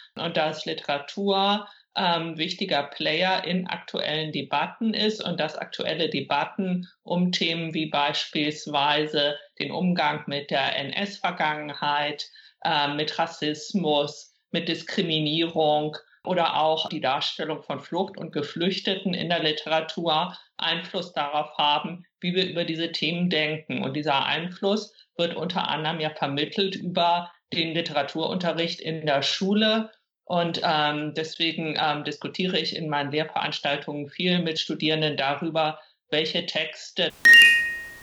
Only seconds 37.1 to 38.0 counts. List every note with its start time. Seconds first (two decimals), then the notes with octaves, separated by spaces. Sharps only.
37.25 A#6
37.33 F7
37.42 D#7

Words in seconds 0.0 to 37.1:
und dass Literatur ähm, wichtiger Player in aktuellen Debatten ist und dass aktuelle Debatten um Themen wie beispielsweise den Umgang mit der NS-Vergangenheit, äh, mit Rassismus, mit Diskriminierung oder auch die Darstellung von Flucht und Geflüchteten in der Literatur Einfluss darauf haben, wie wir über diese Themen denken. Und dieser Einfluss wird unter anderem ja vermittelt über den Literaturunterricht in der Schule. Und ähm, deswegen ähm, diskutiere ich in meinen Lehrveranstaltungen viel mit Studierenden darüber, welche Texte